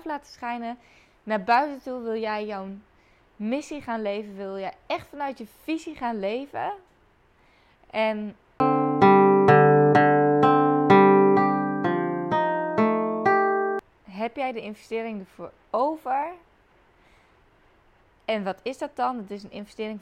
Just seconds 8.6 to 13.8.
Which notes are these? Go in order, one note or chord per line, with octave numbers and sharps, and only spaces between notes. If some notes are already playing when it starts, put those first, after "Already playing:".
Already playing: D3 C4
G3
D3
D3
C4
G3
G4
F3
D#4
A3
G4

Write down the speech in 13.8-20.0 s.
heb jij de investering ervoor over? En wat is dat dan? Het is een investering